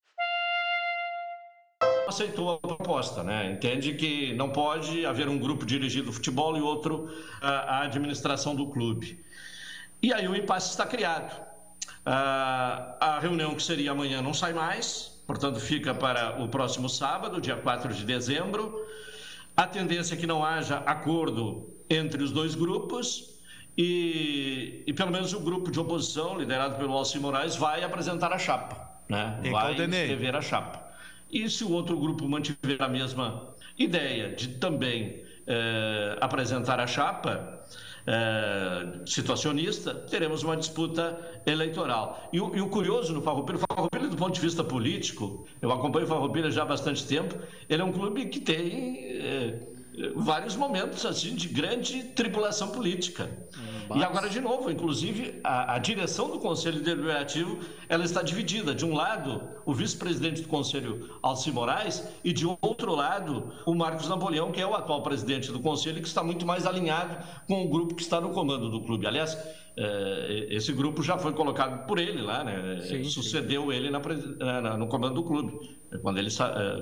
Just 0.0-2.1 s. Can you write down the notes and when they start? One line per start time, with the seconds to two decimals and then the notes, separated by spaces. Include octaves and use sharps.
0.18 F5
1.81 C5 E5